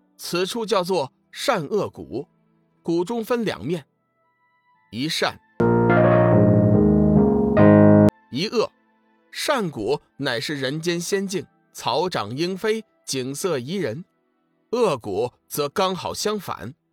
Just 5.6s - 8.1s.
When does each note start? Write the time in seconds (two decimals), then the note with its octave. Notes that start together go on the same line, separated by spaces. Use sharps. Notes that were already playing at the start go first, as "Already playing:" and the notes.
Already playing: A#1 A#2 A#3 A#4
5.89 A#1 A#2 A#3 F5
5.97 D#5
6.04 C#5
6.11 D#5
6.32 A#1 G#2 F3 G#3
6.74 D#2 D#3 G#3
7.15 C#2 C#3 A#3
7.57 G#1 G#2 G#3 D#5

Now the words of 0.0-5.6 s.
此处叫做善恶谷，谷中分两面，一善